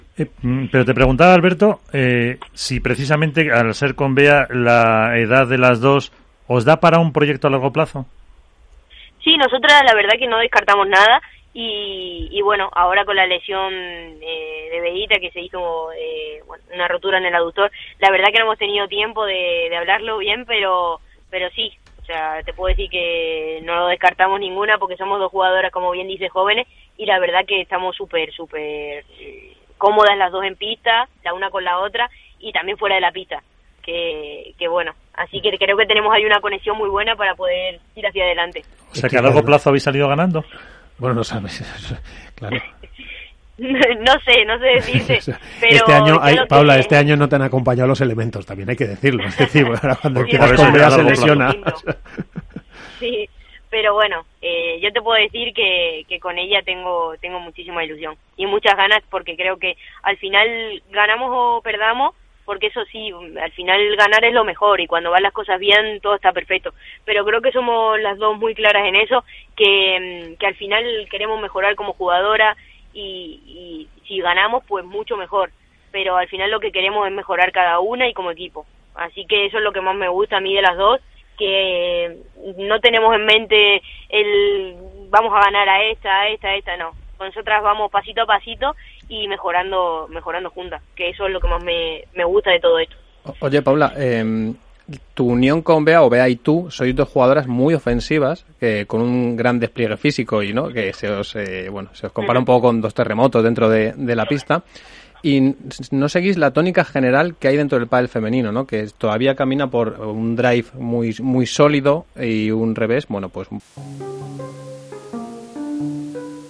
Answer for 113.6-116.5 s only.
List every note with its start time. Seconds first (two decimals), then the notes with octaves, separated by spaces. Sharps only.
113.77 C#3
114.00 G4
114.21 C#3
114.39 C5
114.92 G#4
115.13 A#3
115.56 D4
115.80 D3
116.15 B4